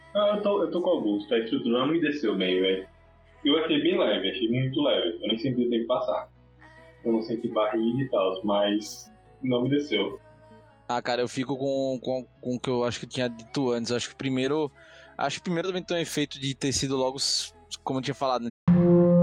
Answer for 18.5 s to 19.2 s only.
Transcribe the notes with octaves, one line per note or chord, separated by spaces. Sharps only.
F3